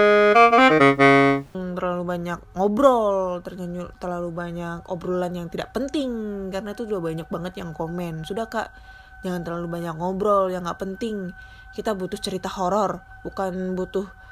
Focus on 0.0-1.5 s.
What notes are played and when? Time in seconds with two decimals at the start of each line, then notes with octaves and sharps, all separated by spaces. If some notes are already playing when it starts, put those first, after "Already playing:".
Already playing: G#3
0.35 A#3
0.52 A#3
0.58 C4
0.70 D#3
0.80 C#3
0.99 C#3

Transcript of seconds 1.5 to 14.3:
terlalu banyak ngobrol terlalu terlalu banyak obrolan yang tidak penting karena itu udah banyak banget yang komen. Sudah kak. Jangan terlalu banyak ngobrol yang nggak penting. Kita butuh cerita horor bukan butuh